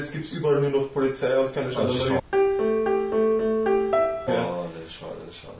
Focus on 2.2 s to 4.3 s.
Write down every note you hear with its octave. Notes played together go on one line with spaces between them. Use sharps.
G4
A3
G4
A3
A3
G4
E5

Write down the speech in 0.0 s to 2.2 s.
Jetzt gibt es überall nur noch Polizei und keine Ah, Gendarmerie mehr.